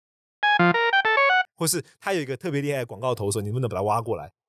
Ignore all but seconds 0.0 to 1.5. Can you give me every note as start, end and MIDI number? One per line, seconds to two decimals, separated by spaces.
0.43 0.57 80
0.59 0.71 53
0.74 0.90 70
0.93 1.00 79
1.05 1.16 69
1.17 1.29 73
1.29 1.41 78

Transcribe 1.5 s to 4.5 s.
或是他有一个特别厉害的广告投手，你能不能把他挖过来？